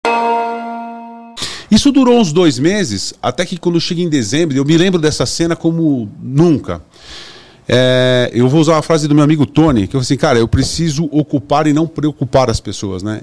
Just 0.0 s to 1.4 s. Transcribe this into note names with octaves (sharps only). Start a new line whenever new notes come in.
A#3